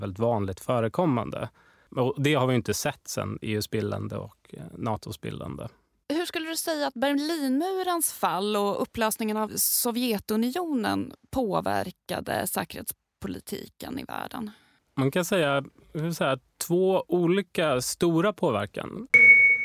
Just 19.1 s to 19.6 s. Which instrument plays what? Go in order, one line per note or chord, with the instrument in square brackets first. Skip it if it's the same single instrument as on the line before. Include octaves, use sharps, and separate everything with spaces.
[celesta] C#7